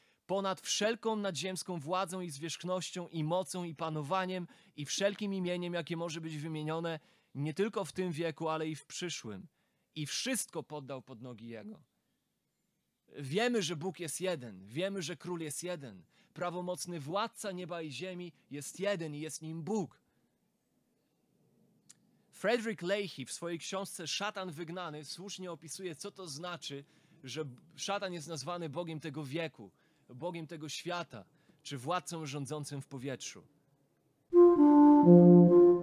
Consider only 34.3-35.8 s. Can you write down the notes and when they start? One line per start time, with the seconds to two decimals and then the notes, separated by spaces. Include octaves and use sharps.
34.33 F4
34.57 D4
35.05 F3
35.50 F4